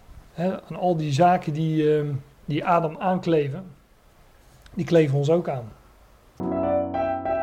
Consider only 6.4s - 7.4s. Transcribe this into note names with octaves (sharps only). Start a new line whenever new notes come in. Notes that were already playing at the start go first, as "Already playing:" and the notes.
Already playing: F#2 F#3 B3 E4
E5
D5 F#5
E5 G5
E5 G5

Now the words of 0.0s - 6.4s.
En al die zaken die, ehm, die Adam aankleven, die kleven ons ook aan.